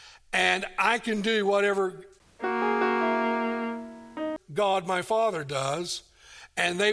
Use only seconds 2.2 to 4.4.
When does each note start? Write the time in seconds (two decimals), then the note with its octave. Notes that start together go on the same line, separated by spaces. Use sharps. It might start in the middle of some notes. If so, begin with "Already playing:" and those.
2.44 A#3 F#4
2.62 G#4
2.81 F#4
3.01 E4
4.17 D#4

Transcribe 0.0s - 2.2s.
and I can do whatever